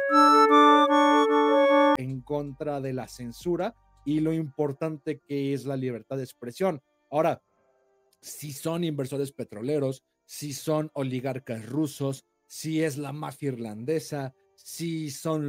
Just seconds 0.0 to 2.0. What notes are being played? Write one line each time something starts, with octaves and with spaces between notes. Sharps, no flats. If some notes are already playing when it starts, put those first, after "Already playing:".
Already playing: C#5
D4 E6
A4
D4 D6
C#5
D4 C#6
A4
D4 C#6
C#5
D4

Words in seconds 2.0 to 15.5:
en contra de la censura y lo importante que es la libertad de expresión. Ahora, si son inversores petroleros, si son oligarcas rusos, si es la mafia irlandesa, si son